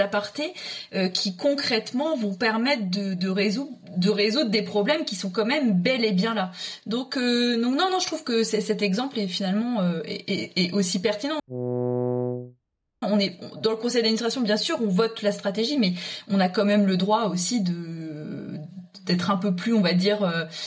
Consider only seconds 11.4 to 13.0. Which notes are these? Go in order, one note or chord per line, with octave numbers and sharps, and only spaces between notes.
B2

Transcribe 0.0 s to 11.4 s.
apartés qui concrètement vont permettre de, de résoudre de résoudre des problèmes qui sont quand même bel et bien là. Donc, euh, non, non, je trouve que cet exemple est finalement euh, est, aussi pertinent.